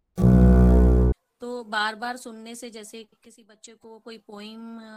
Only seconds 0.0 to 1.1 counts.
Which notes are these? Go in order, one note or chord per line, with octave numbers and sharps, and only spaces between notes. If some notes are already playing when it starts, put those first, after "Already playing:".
B1